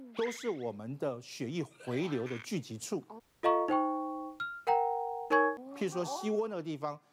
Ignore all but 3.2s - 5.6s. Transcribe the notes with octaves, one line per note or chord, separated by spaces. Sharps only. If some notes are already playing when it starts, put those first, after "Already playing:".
F4 A4 D#5 F5 A#5 C#6
D#4 C5 G5 C#6
F6
A#4 F#5 G5 A#5
D#4 A#4 C#5 G#5 C#6 G#6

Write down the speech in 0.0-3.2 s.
都是我们的血液回流的聚集处。